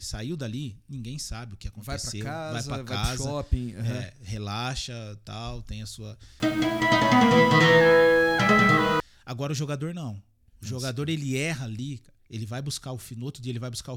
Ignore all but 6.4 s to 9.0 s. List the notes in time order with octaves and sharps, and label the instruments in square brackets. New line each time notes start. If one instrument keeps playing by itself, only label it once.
[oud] D#4
E4
[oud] E4 [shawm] B5
[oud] D#4
C#4
B3
A#3
E3
D#3
[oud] E3 [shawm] A#5
[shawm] G#5
[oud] G3 [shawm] E5
[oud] G#3
G3
D#3
[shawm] B4